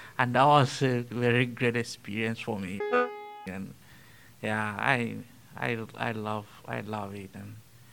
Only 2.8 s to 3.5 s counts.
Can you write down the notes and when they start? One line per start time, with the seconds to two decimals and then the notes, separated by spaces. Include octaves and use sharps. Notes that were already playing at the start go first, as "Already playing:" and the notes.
Already playing: G#4
2.92 B3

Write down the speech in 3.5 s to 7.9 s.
And yeah, I I I love I love it, and